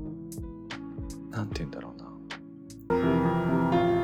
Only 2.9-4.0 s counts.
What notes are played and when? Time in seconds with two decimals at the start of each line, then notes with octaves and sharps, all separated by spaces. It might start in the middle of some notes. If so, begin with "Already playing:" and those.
Already playing: F2 A#4
3.02 C3 E3
3.25 F2
3.48 C3 E3
3.72 A1 F4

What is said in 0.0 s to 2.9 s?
なんて言うんだろうな。